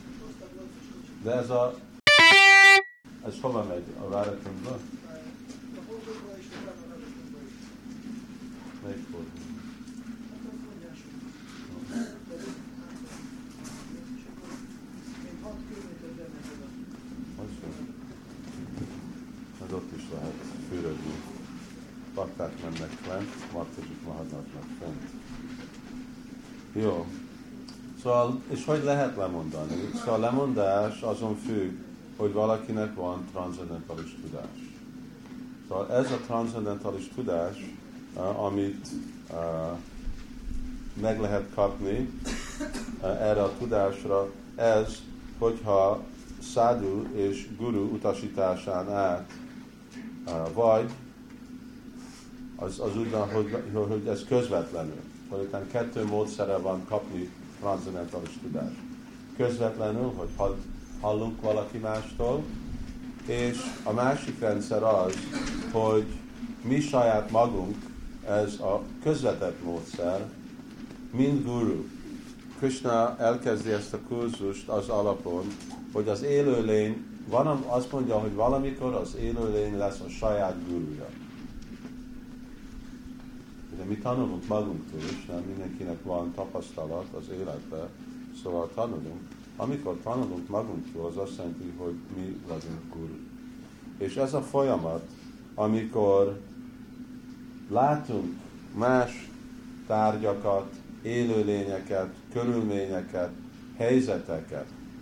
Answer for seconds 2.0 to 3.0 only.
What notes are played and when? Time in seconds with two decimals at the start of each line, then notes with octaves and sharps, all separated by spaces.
2.08 D5
2.19 E4
2.31 G4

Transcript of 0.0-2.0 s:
De ez a,